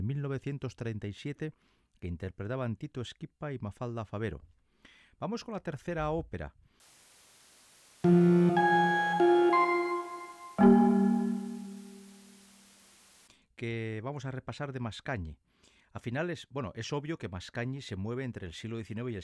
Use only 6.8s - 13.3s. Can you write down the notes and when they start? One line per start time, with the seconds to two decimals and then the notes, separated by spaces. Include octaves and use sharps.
8.04 F3
8.57 G#5
9.20 F4
9.53 C6
10.59 G3 A#3 G4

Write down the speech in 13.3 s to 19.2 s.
que vamos a repasar de Mascagni. A finales, bueno, es obvio que Mascagni se mueve entre el siglo XIX y el